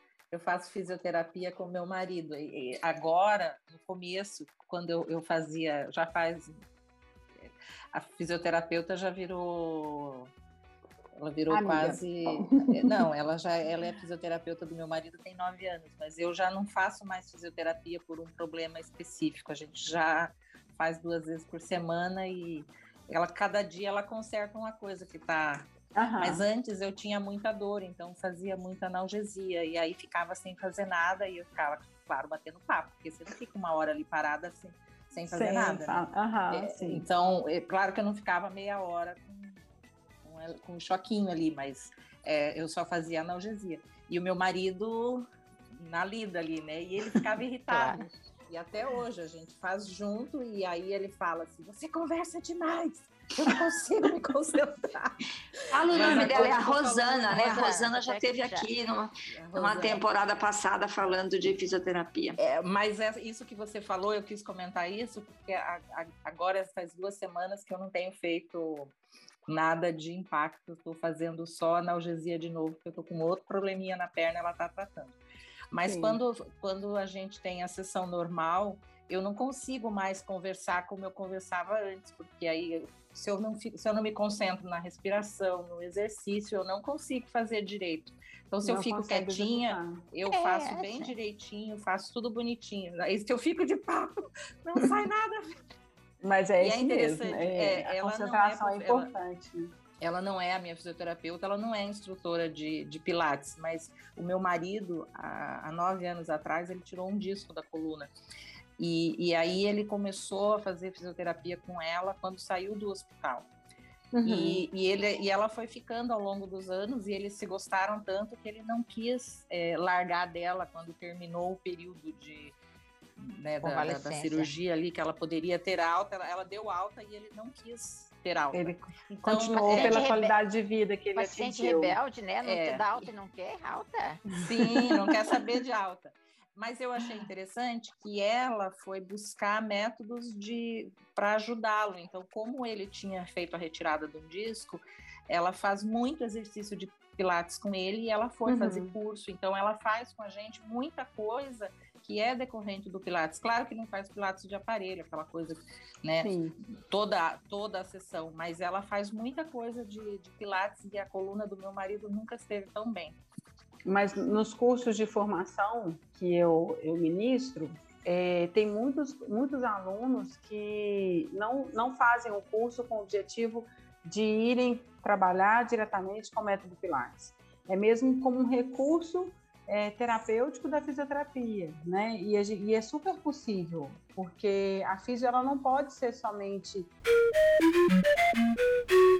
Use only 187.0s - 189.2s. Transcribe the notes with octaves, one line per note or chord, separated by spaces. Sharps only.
A#4
D#5
E4
F4
F#3
D5
F5
A#3
B4
F#4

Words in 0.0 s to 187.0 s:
Eu faço fisioterapia com meu marido. E agora, no começo, quando eu, eu fazia, já faz. A fisioterapeuta já virou. Ela virou Amiga. quase. Não, ela já ela é fisioterapeuta do meu marido tem nove anos, mas eu já não faço mais fisioterapia por um problema específico. A gente já faz duas vezes por semana e ela cada dia ela conserta uma coisa que está Uhum. Mas antes eu tinha muita dor, então fazia muita analgesia, e aí ficava sem fazer nada, e eu ficava, claro, batendo papo, porque você não fica uma hora ali parada sem, sem fazer sim, nada. Né? Uhum, é, então, é, claro que eu não ficava meia hora com, com, com um choquinho ali, mas é, eu só fazia analgesia. E o meu marido na lida ali, né? E ele ficava irritado. E até hoje a gente faz junto, e aí ele fala assim: você conversa demais eu não consigo me concentrar. Fala o nome dela, é a Rosana, né? A Rosana já esteve aqui numa, numa, temporada passada falando de fisioterapia. É, mas é isso que você falou, eu quis comentar isso, porque a, a, agora, essas duas semanas que eu não tenho feito nada de impacto, estou fazendo só analgesia de novo, porque eu estou com outro probleminha na perna, ela está tratando. Mas quando, quando a gente tem a sessão normal, eu não consigo mais conversar como eu conversava antes, porque aí se eu não, se eu não me concentro na respiração, no exercício, eu não consigo fazer direito. Então, se não eu fico quietinha, executar. eu é, faço bem é. direitinho, faço tudo bonitinho. Aí, se eu fico de papo, não sai nada. Mas é, isso é interessante. Mesmo. É, é, a concentração é, é importante. Ela, ela não é a minha fisioterapeuta, ela não é instrutora de, de pilates, mas o meu marido, há, há nove anos atrás, ele tirou um disco da coluna. E, e aí ele começou a fazer fisioterapia com ela quando saiu do hospital. Uhum. E, e, ele, e ela foi ficando ao longo dos anos e eles se gostaram tanto que ele não quis é, largar dela quando terminou o período de, né, da, da, cirurgia ali, que ela poderia ter alta, ela, ela, deu alta e ele não quis ter alta. Ele então, continuou pela qualidade de vida que ele paciente atingiu. rebelde, né? Não é. dá alta e não quer alta. Sim, não quer saber de alta. Mas eu achei interessante que ela foi buscar métodos de para ajudá-lo. Então, como ele tinha feito a retirada de um disco, ela faz muito exercício de pilates com ele e ela foi uhum. fazer curso. Então, ela faz com a gente muita coisa que é decorrente do pilates. Claro que não faz pilates de aparelho, aquela coisa, né? Sim. Toda toda a sessão, mas ela faz muita coisa de, de pilates e a coluna do meu marido nunca esteve tão bem. Mas nos cursos de formação que eu, eu ministro, é, tem muitos, muitos alunos que não, não fazem o curso com o objetivo de irem trabalhar diretamente com o método Pilates. É mesmo como um recurso é, terapêutico da fisioterapia, né? E, e, é super possível, porque a fisio ela não pode ser somente